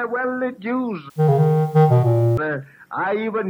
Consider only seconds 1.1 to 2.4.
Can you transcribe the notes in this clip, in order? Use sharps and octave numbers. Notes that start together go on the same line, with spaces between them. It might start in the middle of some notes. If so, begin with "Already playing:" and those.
D#3
C#3
D#3
D#3
B2
A#2